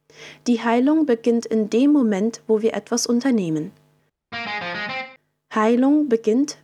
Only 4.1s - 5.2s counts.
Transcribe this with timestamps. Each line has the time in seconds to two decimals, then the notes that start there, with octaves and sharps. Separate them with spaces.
4.33 A#3
4.46 G#3
4.61 F3
4.75 G#3
4.89 C4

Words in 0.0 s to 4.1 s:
Die Heilung beginnt in dem Moment, wo wir etwas unternehmen.